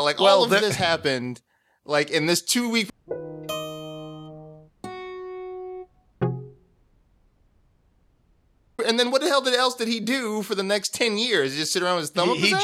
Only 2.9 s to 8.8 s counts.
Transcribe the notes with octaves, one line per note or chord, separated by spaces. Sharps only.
D#3 F4 B4
D#5 C6 D6
F#4
C3 F3 F#4 G#4